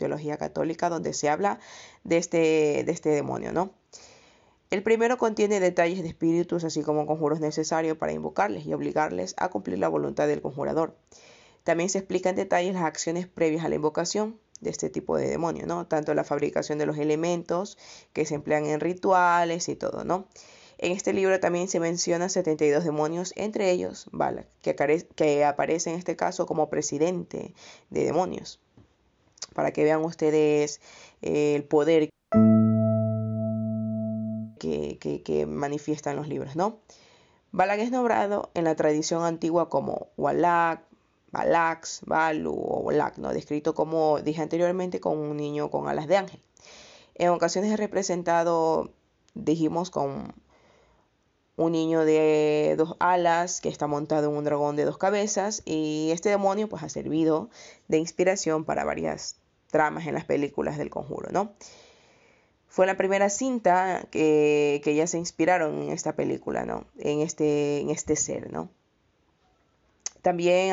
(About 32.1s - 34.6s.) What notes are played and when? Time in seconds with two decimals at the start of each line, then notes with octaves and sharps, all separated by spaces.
32.32 A2 A3 E5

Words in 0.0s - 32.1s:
teología católica donde se habla de este, de este demonio, ¿no? El primero contiene detalles de espíritus así como conjuros necesarios para invocarles y obligarles a cumplir la voluntad del conjurador. También se explica en detalle las acciones previas a la invocación de este tipo de demonio, ¿no? Tanto la fabricación de los elementos que se emplean en rituales y todo, ¿no? En este libro también se menciona 72 demonios, entre ellos Balak, que, aparece en este caso como presidente de demonios, para que vean ustedes eh, el poder